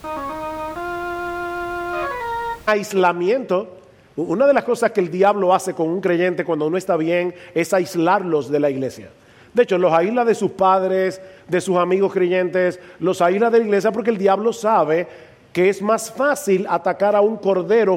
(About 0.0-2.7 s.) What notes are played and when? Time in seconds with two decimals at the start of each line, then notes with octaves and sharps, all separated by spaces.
0.04 D#4
0.17 C#4
0.29 D#4
0.76 F4
1.93 D#5
2.02 C#5
2.11 B4
2.20 A#4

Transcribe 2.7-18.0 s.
aislamiento, una de las cosas que el diablo hace con un creyente cuando uno está bien es aislarlos de la iglesia. De hecho, los aísla de sus padres, de sus amigos creyentes, los aísla de la iglesia porque el diablo sabe que es más fácil atacar a un cordero